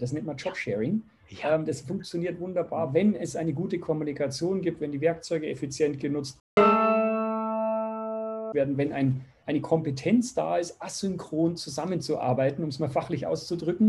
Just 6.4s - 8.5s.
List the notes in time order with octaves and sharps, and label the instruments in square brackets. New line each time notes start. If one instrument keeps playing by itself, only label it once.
[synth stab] G#3 [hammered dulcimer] A3 E5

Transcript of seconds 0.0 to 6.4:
Das nennt man Jobsharing. Ja. Ähm, das funktioniert wunderbar, wenn es eine gute Kommunikation gibt, wenn die Werkzeuge effizient genutzt